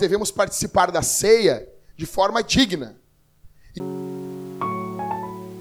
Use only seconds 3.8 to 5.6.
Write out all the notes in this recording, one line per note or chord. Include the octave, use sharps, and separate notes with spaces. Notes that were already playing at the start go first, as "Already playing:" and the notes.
Already playing: C#3 F#3
A2 F#3 C#6
G#5
A5
B5